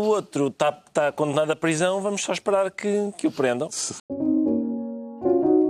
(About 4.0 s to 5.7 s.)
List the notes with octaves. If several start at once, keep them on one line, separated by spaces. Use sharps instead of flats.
C#4
C4 D#4
A#3 C#4
F#4
C#4 F4
D#4 F#4